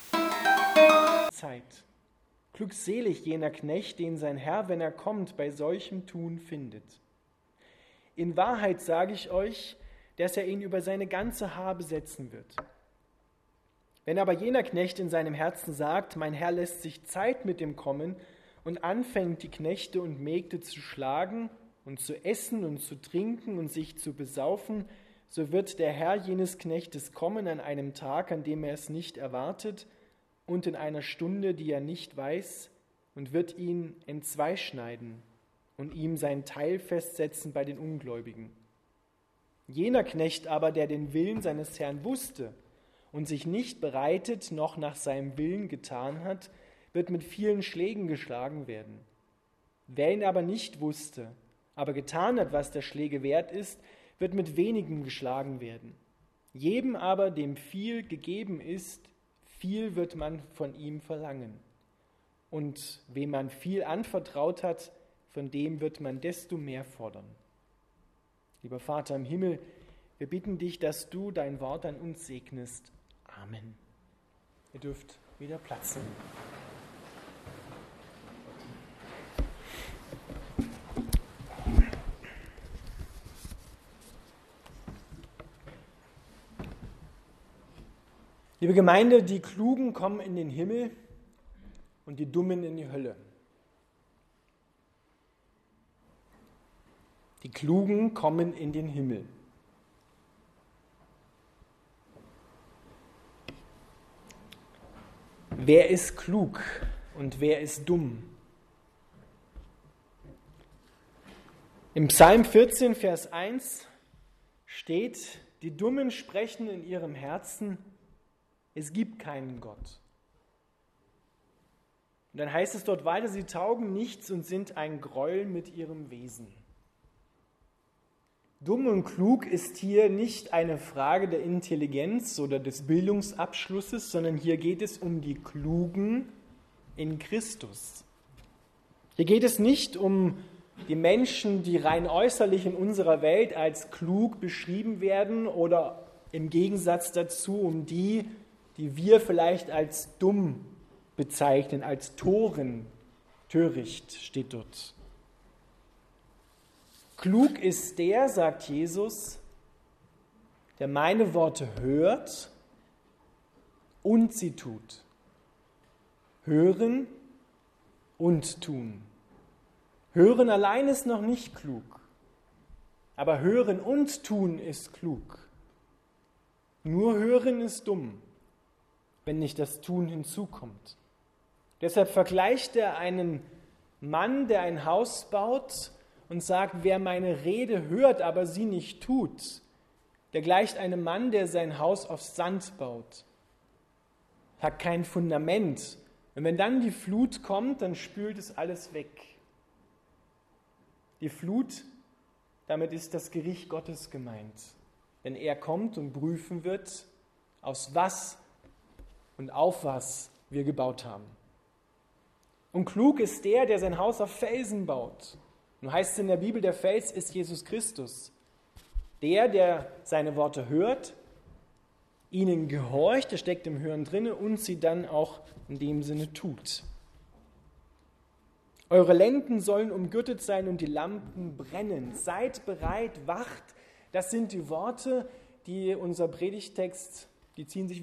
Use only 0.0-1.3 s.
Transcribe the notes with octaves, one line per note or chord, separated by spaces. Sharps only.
E4
A#5
G5
C#6
D#4
D#6
E4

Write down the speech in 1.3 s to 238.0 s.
Zeit? Glückselig jener Knecht, den sein Herr, wenn er kommt, bei solchem Tun findet. In Wahrheit sage ich euch, dass er ihn über seine ganze Habe setzen wird. Wenn aber jener Knecht in seinem Herzen sagt, mein Herr lässt sich Zeit mit dem kommen und anfängt die Knechte und Mägde zu schlagen und zu essen und zu trinken und sich zu besaufen, so wird der Herr jenes Knechtes kommen an einem Tag, an dem er es nicht erwartet und in einer Stunde, die er nicht weiß, und wird ihn entzweischneiden und ihm sein Teil festsetzen bei den Ungläubigen. Jener Knecht aber, der den Willen seines Herrn wusste, und sich nicht bereitet noch nach seinem Willen getan hat, wird mit vielen Schlägen geschlagen werden. Wer ihn aber nicht wusste, aber getan hat, was der Schläge wert ist, wird mit wenigen geschlagen werden. Jedem aber, dem viel gegeben ist, viel wird man von ihm verlangen. Und wem man viel anvertraut hat, von dem wird man desto mehr fordern. Lieber Vater im Himmel, wir bitten dich, dass du dein Wort an uns segnest Amen. Ihr dürft wieder Platz nehmen. Liebe Gemeinde, die Klugen kommen in den Himmel und die Dummen in die Hölle. Die Klugen kommen in den Himmel. Wer ist klug und wer ist dumm? Im Psalm 14, Vers 1 steht, die Dummen sprechen in ihrem Herzen, es gibt keinen Gott. Und dann heißt es dort weiter, sie taugen nichts und sind ein Gräuel mit ihrem Wesen. Dumm und klug ist hier nicht eine Frage der Intelligenz oder des Bildungsabschlusses, sondern hier geht es um die Klugen in Christus. Hier geht es nicht um die Menschen, die rein äußerlich in unserer Welt als klug beschrieben werden oder im Gegensatz dazu um die, die wir vielleicht als dumm bezeichnen, als Toren, töricht steht dort. Klug ist der, sagt Jesus, der meine Worte hört und sie tut. Hören und tun. Hören allein ist noch nicht klug, aber hören und tun ist klug. Nur hören ist dumm, wenn nicht das Tun hinzukommt. Deshalb vergleicht er einen Mann, der ein Haus baut, und sagt, wer meine Rede hört, aber sie nicht tut, der gleicht einem Mann, der sein Haus auf Sand baut. Hat kein Fundament. Und wenn dann die Flut kommt, dann spült es alles weg. Die Flut damit ist das Gericht Gottes gemeint. Wenn er kommt und prüfen wird, aus was und auf was wir gebaut haben. Und klug ist der, der sein Haus auf Felsen baut. Nun heißt es in der Bibel, der Fels ist Jesus Christus. Der, der seine Worte hört, ihnen gehorcht, der steckt im Hören drinne und sie dann auch in dem Sinne tut. Eure Lenden sollen umgürtet sein und die Lampen brennen. Seid bereit, wacht. Das sind die Worte, die unser Predigtext, die ziehen sich